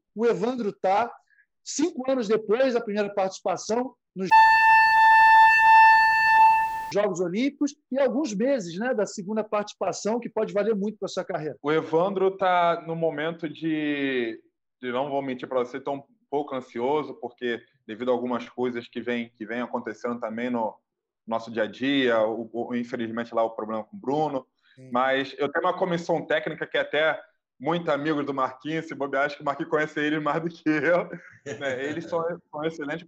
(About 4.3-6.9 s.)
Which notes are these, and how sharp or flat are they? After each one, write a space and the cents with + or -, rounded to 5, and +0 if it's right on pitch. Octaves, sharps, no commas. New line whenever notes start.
A5 +15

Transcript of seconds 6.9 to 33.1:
Jogos Olímpicos e alguns meses né, da segunda participação, que pode valer muito para sua carreira. O Evandro está no momento de, de não vou mentir para você, um pouco ansioso, porque devido a algumas coisas que vêm que vem acontecendo também no nosso dia a dia, o, o, infelizmente lá o problema com o Bruno, Sim. mas eu tenho uma comissão técnica que é até muito amigos do Marquinhos, se bobear, acho que o Marquinhos conhece ele mais do que eu. Né? Eles são, são, excelentes